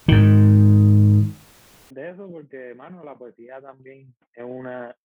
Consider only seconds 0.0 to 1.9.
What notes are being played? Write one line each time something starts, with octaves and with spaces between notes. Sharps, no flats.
G#2 D#3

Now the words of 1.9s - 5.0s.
de eso, porque, mano, la poesía también es una,